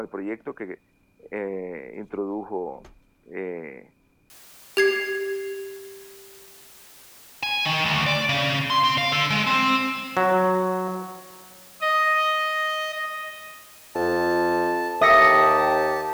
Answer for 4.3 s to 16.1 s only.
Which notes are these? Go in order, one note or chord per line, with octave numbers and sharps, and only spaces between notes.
G4 G#6 C7
G#5
D#3
D2
D5
C#3
C6
C4
F5
D3
G#3
C4
F#3
D#5
F2 A5
D#2 G4 E5 A5 D#6 A#6 C#7